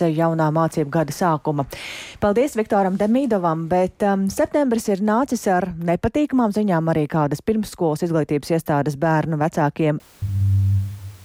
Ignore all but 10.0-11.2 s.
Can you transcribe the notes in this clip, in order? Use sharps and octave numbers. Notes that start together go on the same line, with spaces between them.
G2